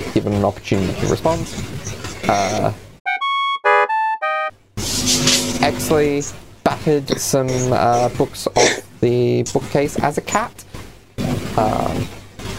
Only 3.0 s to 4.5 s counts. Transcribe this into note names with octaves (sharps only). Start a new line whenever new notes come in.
F#5 G5
C#6
G#4 B4 D5 G#5
A5
D#5 G5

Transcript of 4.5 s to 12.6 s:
Exley battered some uh, books off the bookcase as a cat. Um,